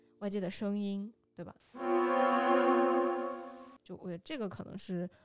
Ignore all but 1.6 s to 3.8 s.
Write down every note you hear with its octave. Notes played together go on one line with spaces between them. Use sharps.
B3 C4 F4 C#5